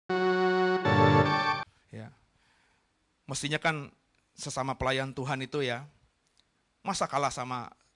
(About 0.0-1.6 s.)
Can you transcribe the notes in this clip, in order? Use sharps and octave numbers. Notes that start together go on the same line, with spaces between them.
F#3 F#4
G2 A#2 D3 A4 C#5 A5
G5 A5 C#6 D6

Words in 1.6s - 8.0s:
Ya. Mestinya kan sesama pelayan Tuhan itu ya, masa kalah sama